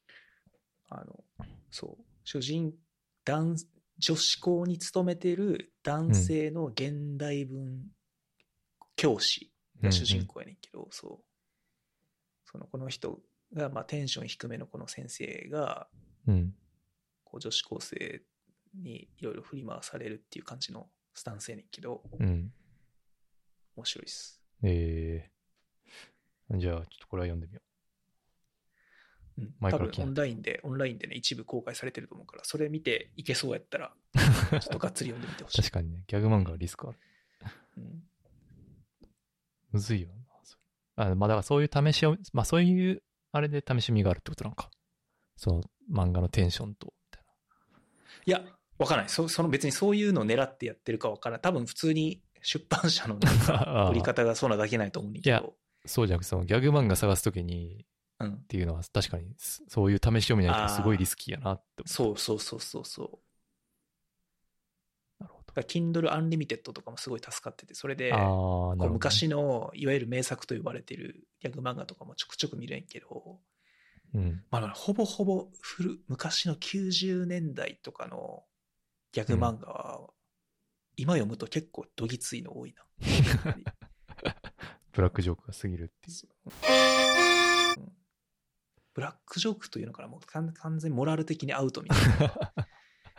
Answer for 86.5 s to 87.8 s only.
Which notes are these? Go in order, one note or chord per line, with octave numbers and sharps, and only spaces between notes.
C4 D#5 D6 A6
F4